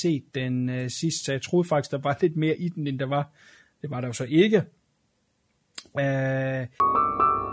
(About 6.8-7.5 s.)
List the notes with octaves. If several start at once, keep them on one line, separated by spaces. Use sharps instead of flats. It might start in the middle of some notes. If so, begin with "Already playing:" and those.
Already playing: C#6 D#6
D6 E6
D6 E6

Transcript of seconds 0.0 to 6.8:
set den øh, sidst, så jeg troede faktisk, der var lidt mere i den, end der var. Det var der jo så ikke. Øh,